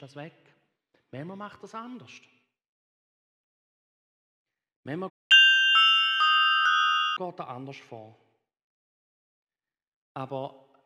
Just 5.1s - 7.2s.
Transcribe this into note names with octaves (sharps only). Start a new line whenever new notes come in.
G6 F7 G7
E6
D#6
F#6